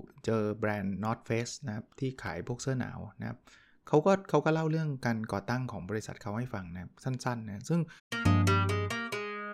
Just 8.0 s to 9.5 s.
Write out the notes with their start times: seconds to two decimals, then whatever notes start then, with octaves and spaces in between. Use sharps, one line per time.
8.12 A#3
8.25 G2 F3 G#3 A#3 D4
8.47 G3
8.69 G#3
8.90 A#3
9.12 G#3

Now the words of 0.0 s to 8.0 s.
เจอแบรนด์ North Face นะครับที่ขายพวกเสื้อหนาวนะครับ เขาก็เขาก็เล่าเรื่องการก่อตั้งของบริษัทเขาให้ฟังนะสั้นๆนะซึ่ง